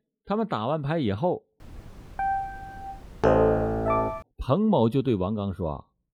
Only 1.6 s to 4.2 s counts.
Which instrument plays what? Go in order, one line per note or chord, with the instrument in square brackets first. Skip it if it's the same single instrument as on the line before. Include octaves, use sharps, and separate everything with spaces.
[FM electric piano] G5
[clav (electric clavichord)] A1 [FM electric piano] A4 C5 D#5
[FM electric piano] E5 A5 D6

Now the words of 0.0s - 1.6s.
他们打完牌以后，